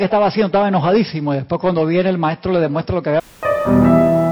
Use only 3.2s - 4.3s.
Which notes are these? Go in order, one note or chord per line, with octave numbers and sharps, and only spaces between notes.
D5 D#5
E1 G3
E3 E5